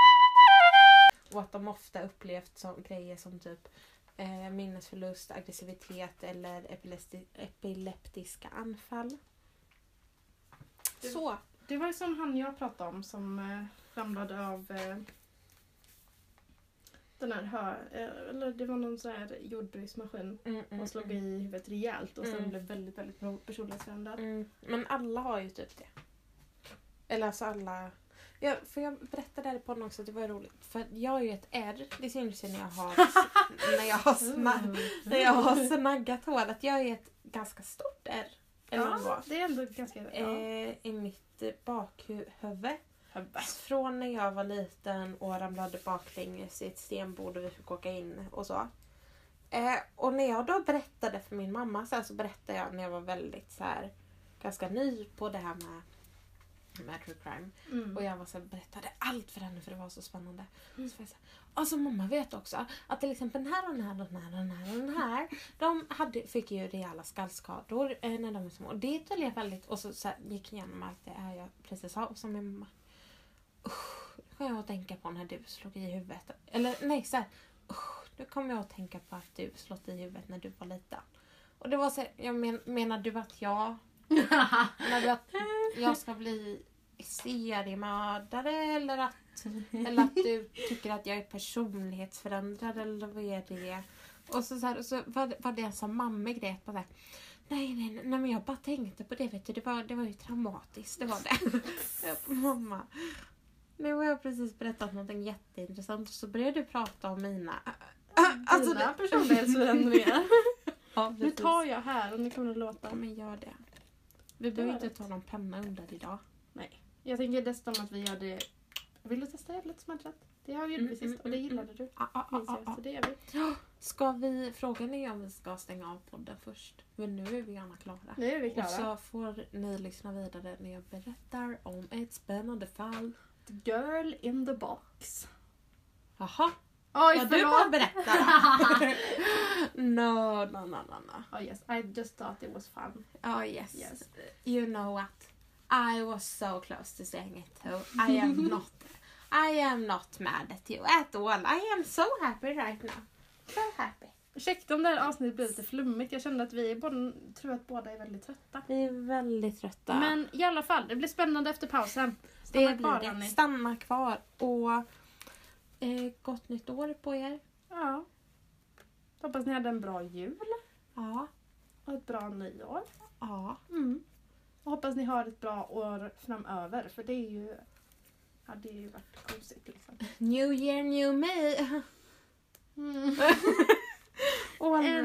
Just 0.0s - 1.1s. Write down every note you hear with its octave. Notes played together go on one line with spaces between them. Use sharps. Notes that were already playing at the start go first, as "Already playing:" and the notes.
Already playing: B5
B5
G5
F5
G5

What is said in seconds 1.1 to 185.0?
Och att de ofta upplevt som grejer som typ eh, minnesförlust, aggressivitet eller epilepti- epileptiska anfall. Det- Så. Det var ju som han jag pratade om som eh, ramlade av eh, den här hö... Eh, eller det var någon sån här jordbruksmaskin Mm, mm, och slog mm. i huvudet rejält och sen Mm. blev väldigt, väldigt personlighetsförändrad. Mm, men alla har ju typ det. Eller alltså alla... Ja, för jag berättade det på podden också, det var roligt. För jag har ju ett R, det syns ju när jag har, när jag har, sna, Mm. när jag har snaggat hår, att jag är ett ganska stort R. Eller Ja, det är ändå ganska... Ja. Eh, I mitt bakhuvud. Från när jag var liten och ramlade baklänges i ett stenbord och vi fick åka in och så. Eh, och när jag då berättade för min mamma så, här, så berättade jag när jag var väldigt så här ganska ny på det här med, med true crime. Mm. Och jag var så här, berättade allt för henne för det var så spännande. Så var jag så här, alltså mamma vet också att till exempel den här och den här och den här och den här och den här. De hade, fick ju rejäla skallskador eh, när de var små. Och det jag väldigt... Och så, så här, gick jag igenom allt det här jag precis sa och sa min mamma. Usch, nu kommer jag att tänka på när du slog i huvudet. Eller nej, så här. Usch, nu kommer jag att tänka på att du slått i huvudet när du var liten. Och det var så här, jag men, menar du att jag... du att jag ska bli seriemördare eller att Eller att du tycker att jag är personlighetsförändrad eller vad är det? Och så, så, här, och så var, var det en sån mamma grät bara så här, Nej, nej, nej, men jag bara tänkte på det. Vet du, det, var, det var ju traumatiskt. Det var det. mamma. Nu har jag precis berättat någonting jätteintressant så började du prata om mina... Alltså, Dina personlighetsförändringar. Ja, Nu tar jag här och nu kommer det låta. Ja, men gör det. Vi behöver inte ta någon penna under idag. Jag tänker dessutom att vi det... Vill du testa lite smattrat? Det har vi gjort Mm, sist mm, och det mm, gillade du. Ah, ah, ah, ah, ah. så det gör vi. Ska vi... Frågan är om vi ska stänga av podden först. Men nu är vi gärna klara. Nu är vi Och klara. så får ni lyssna vidare när jag berättar om ett spännande fall. The girl in the box. Jaha, Oj, vad du bara förlåt! berättar. no, no, no, no, no. Oh yes, I just thought it was fun. Oh yes. Yes. You know what? I was so close to saying it too. I am not I am not mad at you at all. I am so happy right now. So happy. Ursäkta om det här avsnittet blev lite flummigt. Jag kände att vi båda, tror att båda är väldigt trötta. Vi är väldigt trötta. Men i alla fall, det blir spännande efter pausen. det Stanna blir kvar det. Annie. Stanna kvar och eh, gott nytt år på er. Ja. Hoppas ni hade en bra jul Ja. och ett bra nyår. Ja. Mm. Och hoppas ni har ett bra år framöver för det är ju Ja, det har ju varit konstigt liksom. New year, new me. Mm. All right.